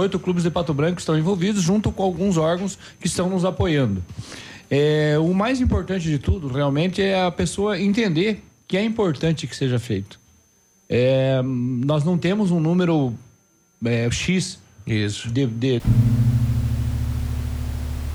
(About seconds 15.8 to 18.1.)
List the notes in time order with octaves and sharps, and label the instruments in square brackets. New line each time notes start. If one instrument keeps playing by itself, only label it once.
[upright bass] D1 B2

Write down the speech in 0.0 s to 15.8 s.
oito clubes de Pato Branco estão envolvidos, junto com alguns órgãos que estão nos apoiando. É, o mais importante de tudo, realmente, é a pessoa entender que é importante que seja feito. É, nós não temos um número é, X De, de,